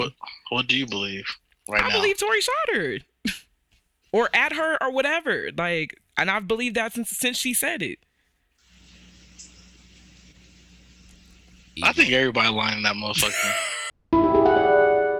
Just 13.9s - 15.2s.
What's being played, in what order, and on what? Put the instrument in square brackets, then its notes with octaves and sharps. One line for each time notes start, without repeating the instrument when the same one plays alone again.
[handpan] E4
G4
G#4
F#5
D5